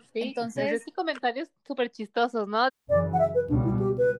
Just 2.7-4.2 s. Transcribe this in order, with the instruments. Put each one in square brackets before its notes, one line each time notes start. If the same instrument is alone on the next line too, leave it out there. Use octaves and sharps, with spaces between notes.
[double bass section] F#2 C#3 E3 [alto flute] D5
[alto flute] F#5
E5
B4
[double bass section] C#2 B2 G3 [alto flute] D4
[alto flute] E4
G4
B4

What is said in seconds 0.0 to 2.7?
Entonces. Sí, comentarios súper chistosos, ¿no?